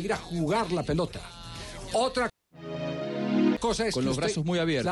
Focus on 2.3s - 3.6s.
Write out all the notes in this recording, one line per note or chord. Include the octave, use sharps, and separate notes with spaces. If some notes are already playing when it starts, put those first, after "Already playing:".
E2 C#3 D#5
G#3 B3 D#4 F4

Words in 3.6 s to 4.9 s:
cosa es Con que los usted- brazos muy abiertos.